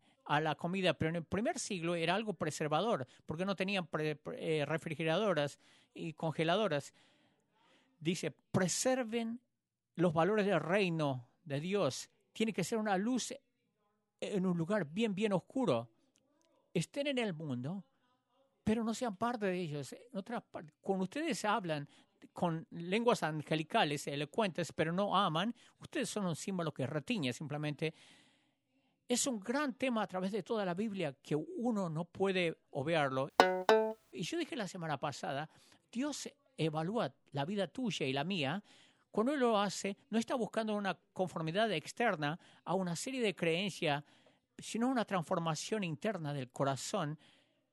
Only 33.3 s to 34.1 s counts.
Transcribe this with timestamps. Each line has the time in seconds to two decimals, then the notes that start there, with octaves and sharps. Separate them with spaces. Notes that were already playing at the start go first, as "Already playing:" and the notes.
33.40 F#3
33.69 A3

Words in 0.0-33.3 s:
a la comida, pero en el primer siglo era algo preservador, porque no tenían eh, refrigeradoras y congeladoras. Dice, preserven los valores del reino de Dios. Tiene que ser una luz en un lugar bien, bien oscuro estén en el mundo, pero no sean parte de ellos. cuando ustedes hablan con lenguas angelicales, elocuentes, pero no aman, ustedes son un símbolo que retiñe simplemente. Es un gran tema a través de toda la Biblia que uno no puede obviarlo.